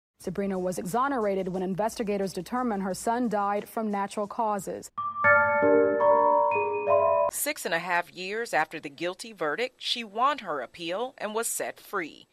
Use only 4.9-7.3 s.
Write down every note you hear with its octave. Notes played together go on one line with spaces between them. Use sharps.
D6
D5 A5 F6 G#6 A6 C#7
D4 G4 A#4 D5
D5 A#5 B5 C#6
G#4 D#7
D5 E5 F5 B5 C6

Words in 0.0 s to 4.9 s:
Sabrina was exonerated when investigators determined her son died from natural causes.